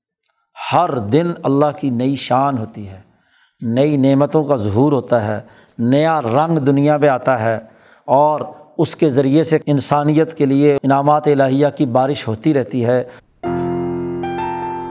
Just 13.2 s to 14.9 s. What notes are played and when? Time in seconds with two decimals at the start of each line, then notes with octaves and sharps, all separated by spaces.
13.43 F2 C3 F3 F5
14.23 G5
14.38 A5
14.42 A#5
14.62 A5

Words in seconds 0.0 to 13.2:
ہر دن اللہ کی نئی شان ہوتی ہے، نئی نعمتوں کا ظہور ہوتا ہے، نیا رنگ دنیا میں آتا ہے اور اس کے ذریعے سے انسانیت کے لیے انعامات الہیہ کی بارش ہوتی رہتی ہے۔